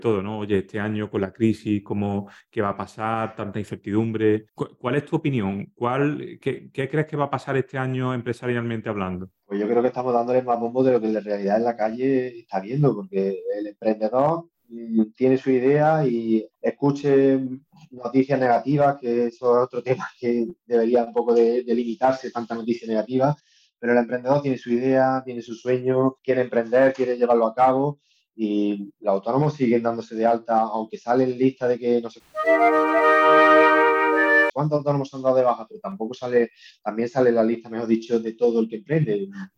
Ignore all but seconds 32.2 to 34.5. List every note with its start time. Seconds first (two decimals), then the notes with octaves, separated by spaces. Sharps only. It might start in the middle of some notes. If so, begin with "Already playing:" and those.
32.33 D#5
32.43 D#4 G4 A#4 E5
32.57 F5
32.71 D#5
32.85 D#5
32.92 E5
32.99 D#5
34.11 D5